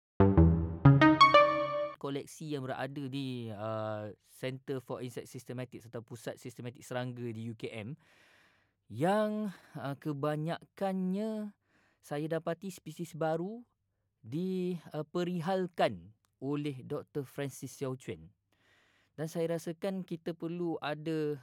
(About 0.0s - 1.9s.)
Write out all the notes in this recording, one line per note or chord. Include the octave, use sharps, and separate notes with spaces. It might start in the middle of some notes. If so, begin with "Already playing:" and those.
G2
E2
C#3
D#4
C#6
D5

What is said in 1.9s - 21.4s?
koleksi yang berada di uh, Center for Insect Systematics atau Pusat Sistematik Serangga di UKM yang uh, kebanyakannya saya dapati spesies baru diperihalkan oleh Dr. Francis Xiao Chuan. Dan saya rasakan kita perlu ada